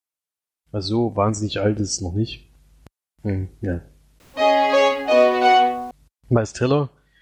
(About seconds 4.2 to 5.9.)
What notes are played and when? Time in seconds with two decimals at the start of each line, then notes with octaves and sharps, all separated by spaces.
4.38 C#4 G#4 D#5
4.73 C#5
5.08 B3 F#4 D#5
5.43 F#5